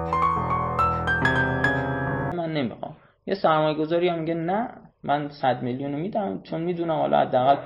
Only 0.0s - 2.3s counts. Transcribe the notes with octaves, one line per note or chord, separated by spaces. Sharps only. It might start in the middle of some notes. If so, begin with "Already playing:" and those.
Already playing: E2
C6
C#6
E1
C#6
E2 E6
G6
C3 G#6
G6
C#3 G#6
G1